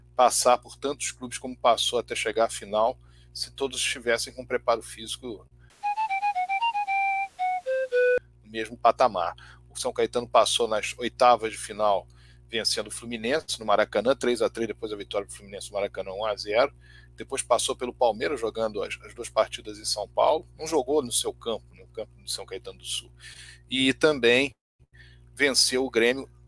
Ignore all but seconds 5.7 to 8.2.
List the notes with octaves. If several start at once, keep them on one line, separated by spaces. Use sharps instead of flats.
G#5
A5
G5
G#5
F#5
G5
A#5
G#5
G5
F#5
C5
B4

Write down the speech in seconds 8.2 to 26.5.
no mesmo patamar. O São Caetano passou nas oitavas de final vencendo o Fluminense no Maracanã, 3 a 3 depois a vitória do Fluminense no Maracanã 1 a 0 depois passou pelo Palmeiras jogando as, as, duas partidas em São Paulo, não jogou no seu campo, no campo do São Caetano do Sul, e também venceu o Grêmio